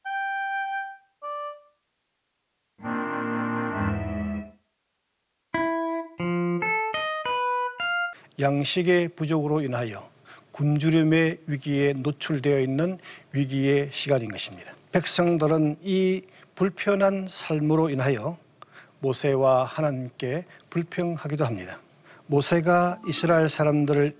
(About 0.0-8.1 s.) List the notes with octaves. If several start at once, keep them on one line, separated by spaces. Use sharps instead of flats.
G5
D5
A#2 D#3 C4 D4
E2 G#2 E5
E4
F3
A4
D#5
B4
F5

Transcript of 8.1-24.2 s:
양식의 부족으로 인하여 굶주림의 위기에 노출되어 있는 위기의 시간인 것입니다. 백성들은 이 불편한 삶으로 인하여 모세와 하나님께 불평하기도 합니다. 모세가 이스라엘 사람들을